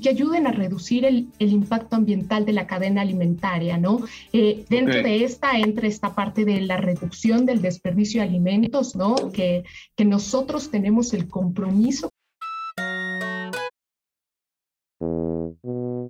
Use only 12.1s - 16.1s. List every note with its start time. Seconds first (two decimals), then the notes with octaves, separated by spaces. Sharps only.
12.41 E6
12.78 F#3 F5 A#6
13.21 A3
13.53 B4 G#5
15.01 E2
15.65 B2